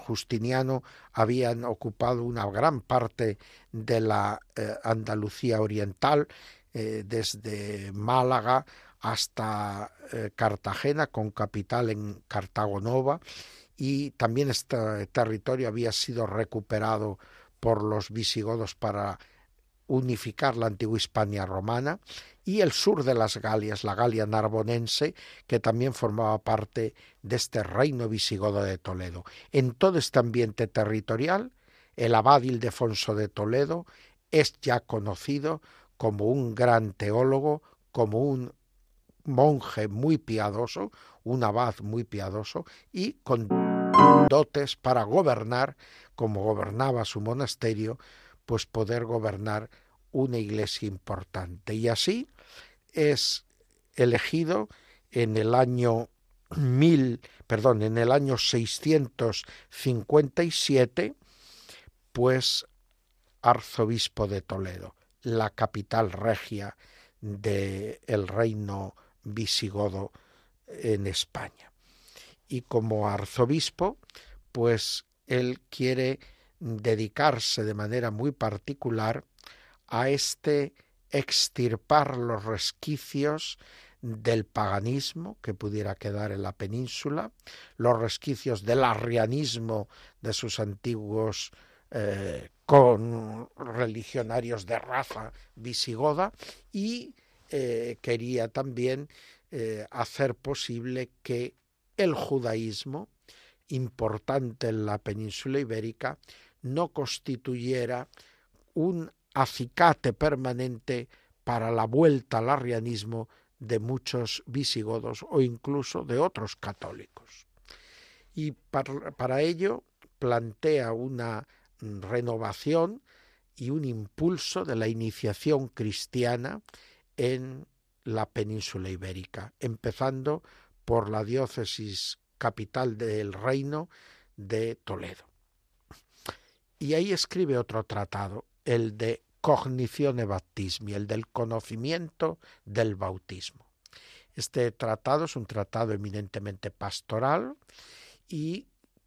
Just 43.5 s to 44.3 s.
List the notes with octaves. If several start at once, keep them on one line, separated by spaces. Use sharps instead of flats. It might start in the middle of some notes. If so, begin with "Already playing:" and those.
Already playing: B2 F#3 A3 C#4
C6
C#3 F#3 A#3 D4 B5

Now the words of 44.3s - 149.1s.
dotes para gobernar, como gobernaba su monasterio, pues poder gobernar una iglesia importante. Y así es elegido en el año mil, perdón, en el año 657, pues arzobispo de Toledo, la capital regia del el reino visigodo en España. Y como arzobispo, pues él quiere dedicarse de manera muy particular a este extirpar los resquicios del paganismo que pudiera quedar en la península, los resquicios del arrianismo de sus antiguos eh, con religionarios de raza visigoda y eh, quería también eh, hacer posible que el judaísmo, importante en la península ibérica, no constituyera un acicate permanente para la vuelta al arrianismo de muchos visigodos o incluso de otros católicos. Y para, ello plantea una renovación y un impulso de la iniciación cristiana en la península ibérica, empezando por la diócesis capital del reino de Toledo. Y ahí escribe otro tratado, el de Cognitione Baptismi, el del conocimiento del bautismo. Este tratado es un tratado eminentemente pastoral y